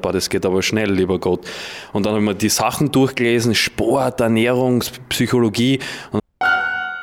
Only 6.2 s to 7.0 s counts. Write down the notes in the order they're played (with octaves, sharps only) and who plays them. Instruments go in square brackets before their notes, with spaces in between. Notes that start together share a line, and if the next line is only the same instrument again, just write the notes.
[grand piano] F#5 F6 F#6